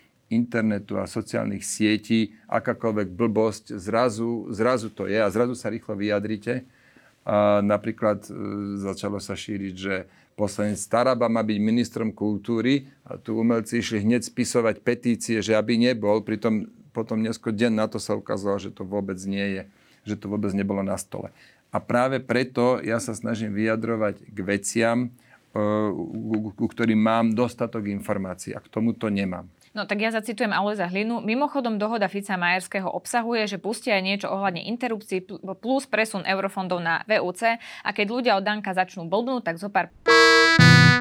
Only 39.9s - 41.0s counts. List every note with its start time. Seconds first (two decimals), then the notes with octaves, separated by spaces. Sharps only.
40.08 E4 A#4 C#6
40.59 G#2 C3 E3 B3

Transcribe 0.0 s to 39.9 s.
internetu a sociálnych sietí, akákoľvek blbosť, zrazu, zrazu to je a zrazu sa rýchlo vyjadrite. A napríklad e, začalo sa šíriť, že poslanec Staraba má byť ministrom kultúry a tu umelci išli hneď spisovať petície, že aby nebol, pritom potom neskôr deň na to sa ukázalo, že to vôbec nie je že to vôbec nebolo na stole. A práve preto ja sa snažím vyjadrovať k veciam, e, ku ktorým mám dostatok informácií a k tomuto nemám. No tak ja zacitujem Alojza Hlinu. Mimochodom dohoda Fica Majerského obsahuje, že pustia aj niečo ohľadne interrupcií plus presun eurofondov na VUC a keď ľudia od Danka začnú blbnúť, tak zo pár